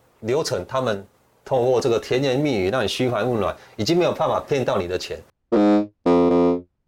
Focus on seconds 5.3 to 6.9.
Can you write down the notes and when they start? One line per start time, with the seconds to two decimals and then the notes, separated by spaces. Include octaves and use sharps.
5.52 A#2
5.56 G#2
6.06 F2
6.30 F2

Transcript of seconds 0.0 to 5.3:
流程他们。透过这个甜言蜜语让你嘘寒问暖，已经没有办法骗到你的钱。